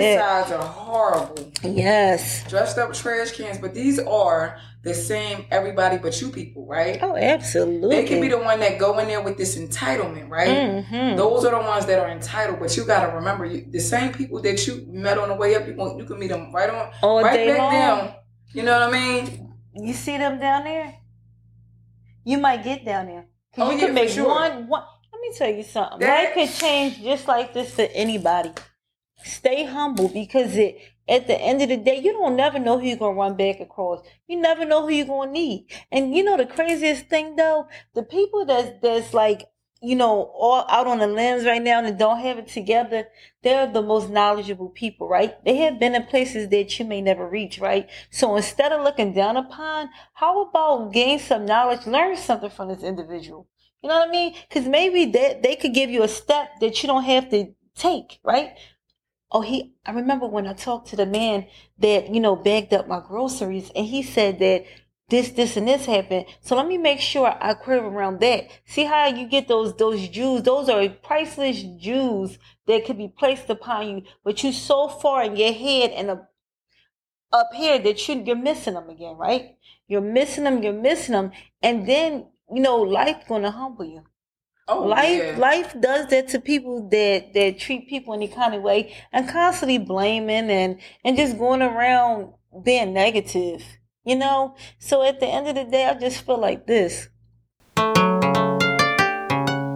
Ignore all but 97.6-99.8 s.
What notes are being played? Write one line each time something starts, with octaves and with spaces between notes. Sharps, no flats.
A3
F#3
C#3
A3
F5
D5
G4
C#3
F#5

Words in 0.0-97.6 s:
insides are horrible. Yes. Dressed up trash cans, but these are the same everybody but you people, right? Oh, absolutely. They can be the one that go in there with this entitlement, right? Mhm. Those are the ones that are entitled, but you gotta remember you, the same people that you met on the way up. You can, you can meet them right on, All right back long. down. You know what I mean? You see them down there? You might get down there. Oh, you yeah, can make sure. one, one. Let me tell you something. That- Life could change just like this for anybody. Stay humble because it at the end of the day, you don't never know who you're gonna run back across. You never know who you're gonna need. And you know the craziest thing though, the people that's that's like you know all out on the limbs right now and don't have it together, they're the most knowledgeable people, right? They have been in places that you may never reach, right? So instead of looking down upon, how about gain some knowledge, learn something from this individual? You know what I mean? Because maybe that they could give you a step that you don't have to take, right? Oh, he, I remember when I talked to the man that, you know, bagged up my groceries and he said that this, this, and this happened. So let me make sure I curve around that. See how you get those, those Jews? Those are priceless Jews that could be placed upon you, but you so far in your head and up, up here that you, you're missing them again, right? You're missing them, you're missing them. And then, you know, life gonna humble you. Oh, life yeah. life does that to people that that treat people any kind of way and constantly blaming and and just going around being negative you know so at the end of the day i just feel like this